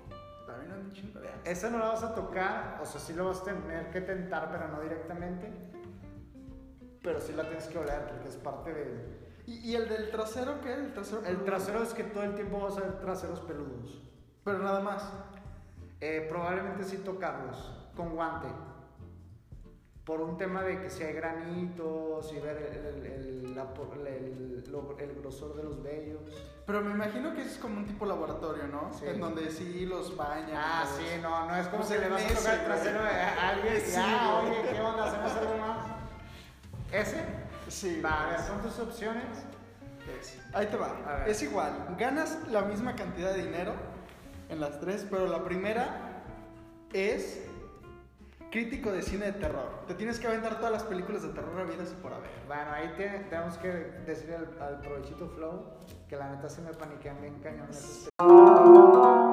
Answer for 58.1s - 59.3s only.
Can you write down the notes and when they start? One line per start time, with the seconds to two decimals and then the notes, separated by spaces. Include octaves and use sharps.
58.19 F3
58.29 F#3
58.37 G3
58.47 A3
58.56 F3
58.66 F#3
58.75 G3
58.94 B3
59.03 A#3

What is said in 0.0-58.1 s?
también un chingo de asco. Esa no la vas a tocar, o sea, sí lo vas a tener que tentar, pero no directamente. Pero sí la tienes que oler porque es parte de... ¿Y, y el del trasero qué? El trasero. El trasero es que todo el tiempo vas a ver traseros peludos. Pero nada más. Eh, probablemente sí tocarlos con guante. Por un tema de que si hay granitos y ver el, el- el- la el- lo- el grosor de los vellos. Pero me imagino que es como un tipo laboratorio, ¿no? Sí. En donde sí los bañan. Ah, sí, no, no es como Pues que le vas a tocar el trasero a alguien Sí, ah, oye, ¿qué onda? ¿Hacemos algo más? ¿Ese? Sí. Va, a güey. ver, son tus opciones. Es. Ahí te va. Es igual. Ganas la misma cantidad de dinero en las tres, pero la primera es crítico de cine de terror. Te tienes que aventar todas las películas de terror habidas y por haber. Bueno, ahí te- tenemos que decirle al, al provechito Flow que la neta se me paniquean bien cañón esas Sí.